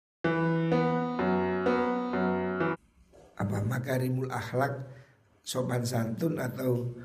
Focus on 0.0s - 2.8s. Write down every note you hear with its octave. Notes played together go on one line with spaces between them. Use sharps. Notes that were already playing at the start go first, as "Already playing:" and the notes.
E3
B3
F#2
B3
F#2
E3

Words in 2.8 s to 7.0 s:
apa makarimul akhlak sopan santun atau